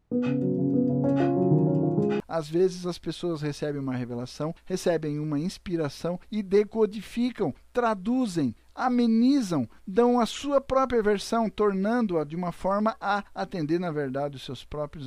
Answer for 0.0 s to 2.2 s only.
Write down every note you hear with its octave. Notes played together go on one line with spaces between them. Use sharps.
B3
C#3
F#3
C#3
B3
C#3
C#4
F4
F#3
D#3
C#4
F4
G#3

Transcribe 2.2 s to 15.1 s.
Às vezes as pessoas recebem uma revelação, recebem uma inspiração e decodificam, traduzem, amenizam, dão a sua própria versão, tornando-a de uma forma a atender, na verdade, os seus próprios